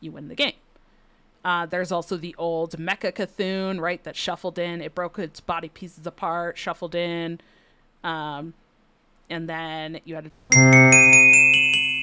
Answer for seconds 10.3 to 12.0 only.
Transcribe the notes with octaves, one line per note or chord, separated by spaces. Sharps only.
C3 C7
C#7
D#7
D#7
E7
F#7
F#7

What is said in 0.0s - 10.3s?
you win the game. Uh, there's also the old Mecha'thun, right that shuffled in. It broke its body pieces apart shuffled in. Um, and then you had to